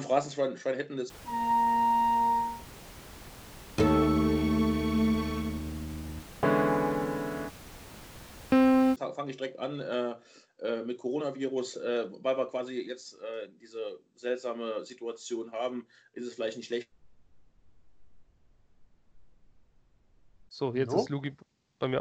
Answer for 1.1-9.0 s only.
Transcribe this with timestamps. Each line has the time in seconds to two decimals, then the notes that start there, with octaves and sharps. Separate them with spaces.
1.27 A#3 A#5
3.78 D#2 A3 A4 C#6
6.43 D3 E3 G#3 B3 C#4
8.52 C4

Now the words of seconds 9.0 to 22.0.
fange ich direkt an äh, äh, mit Coronavirus, äh, weil wir quasi jetzt äh, diese seltsame Situation haben, ist es vielleicht nicht schlecht. So, jetzt no? ist Lugi bei mir